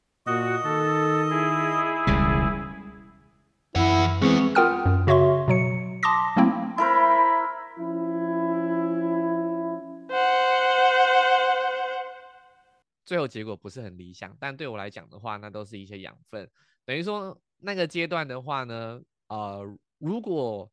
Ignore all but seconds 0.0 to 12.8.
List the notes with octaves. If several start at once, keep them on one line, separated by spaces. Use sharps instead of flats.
A#2 F#4 D#5
D#3 A4
E4 G#4
E1 C#2 G3
F#2 E3 E4 F#5
E2 E3 G#3 B3 C4 C#6
F4 A#4 F#5 G5 D#6 F6
F#2
C#3 F#4 C#5 E5 C6 C#6
B2 F#3 C#7
A5 C6 D6 D#6 A#6
F#3 A3 A#3 C4 E4
E4 A#4 C5 B5
F3 C#4 E4
C5 F#5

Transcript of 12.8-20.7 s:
最后结果不是很理想，但对我来讲的话，那都是一些养分。等于说那个阶段的话呢，呃，如果